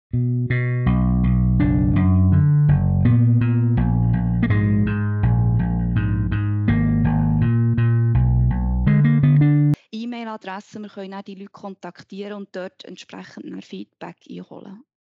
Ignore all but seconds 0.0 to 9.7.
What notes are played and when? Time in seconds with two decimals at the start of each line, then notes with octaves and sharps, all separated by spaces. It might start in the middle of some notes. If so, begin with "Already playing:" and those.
0.13 B2
0.50 B2
0.86 B1
1.23 B1
1.59 F#1 D4
1.96 F#2
2.32 D3
2.68 F#1
3.05 A#2 B3
3.41 A#2
3.77 A#1
4.13 A#1
4.43 A#3
4.50 G#2 G#3
4.86 G#2
5.23 A#1
5.59 A#1
5.96 G#2
6.31 G#2
6.68 G#1 A#3
7.04 G#1
7.41 A#2
7.78 A#2
8.14 B1
8.50 B1
8.87 D3 G#3
9.04 A#3
9.23 D3 B3
9.41 D4